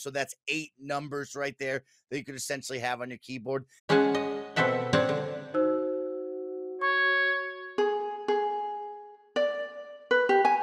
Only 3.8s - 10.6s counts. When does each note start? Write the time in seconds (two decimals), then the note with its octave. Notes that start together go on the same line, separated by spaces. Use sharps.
3.89 G#3 C#4 G#4 F#5 G#5 A5
4.15 D#5
4.56 B2 C4 A4 E5 F#5
4.93 C4 D4 C#5 D5 A5 A#5
5.09 D3
5.54 D#4 F#4 C5 E6
6.81 C#5 C#6
7.78 G#4
8.28 G#4
9.36 D5
10.11 B4
10.29 G4
10.45 G#5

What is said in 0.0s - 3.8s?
So that's eight numbers right there that you could essentially have on your keyboard.